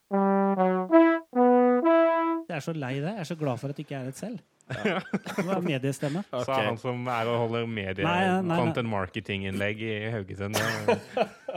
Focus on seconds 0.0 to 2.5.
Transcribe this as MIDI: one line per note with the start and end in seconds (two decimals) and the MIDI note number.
0.12 0.56 55
0.57 0.82 54
0.90 1.17 64
1.35 1.78 59
1.83 2.37 64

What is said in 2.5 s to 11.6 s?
Jeg er så lei det. Jeg er så glad for at det ikke er et selv. Det var mediestemme. Sa Ok. han som er og holder medie Nei, nei, nei. content marketing-innlegg i Haugesund.